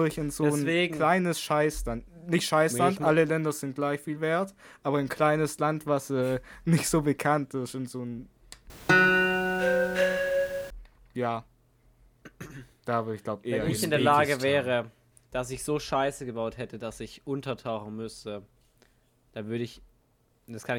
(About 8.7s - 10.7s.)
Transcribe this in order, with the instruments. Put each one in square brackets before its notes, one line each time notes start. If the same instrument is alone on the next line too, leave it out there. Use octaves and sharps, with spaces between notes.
[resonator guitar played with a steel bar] F#3
[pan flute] C5
C#5